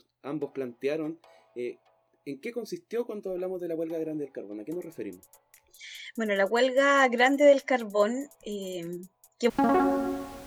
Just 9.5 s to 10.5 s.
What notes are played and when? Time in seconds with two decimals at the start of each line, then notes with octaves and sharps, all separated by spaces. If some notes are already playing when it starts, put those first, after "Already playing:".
9.58 C#4
9.64 A#3
9.69 C#4
9.74 F#4
9.79 C#4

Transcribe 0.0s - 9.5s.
ambos plantearon. Eh, ¿En qué consistió cuando hablamos de la huelga grande del carbón? ¿A qué nos referimos? Bueno, la huelga grande del carbón, que